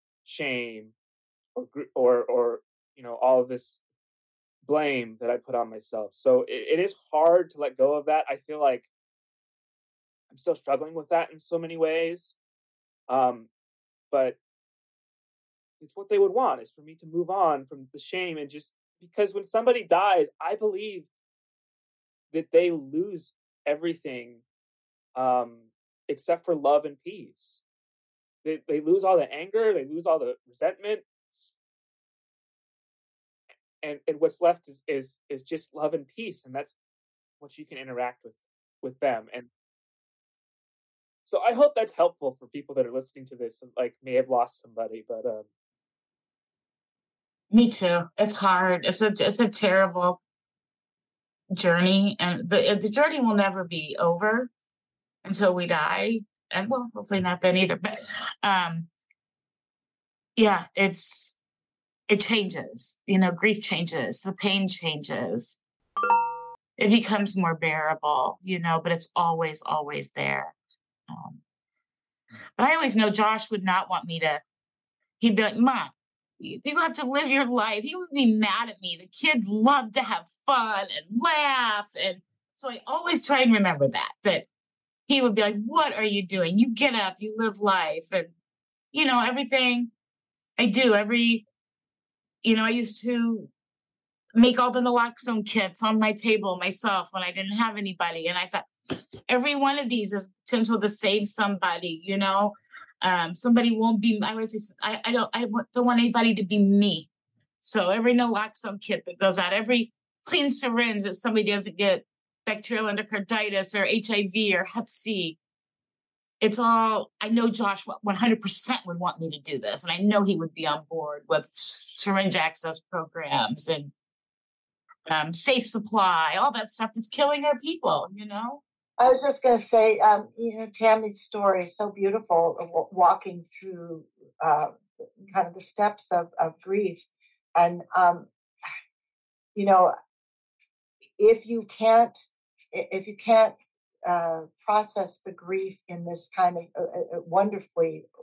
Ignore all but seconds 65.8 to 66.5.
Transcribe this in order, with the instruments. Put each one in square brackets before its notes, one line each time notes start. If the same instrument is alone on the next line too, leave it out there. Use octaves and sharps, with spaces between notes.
[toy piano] D6
B4
A#5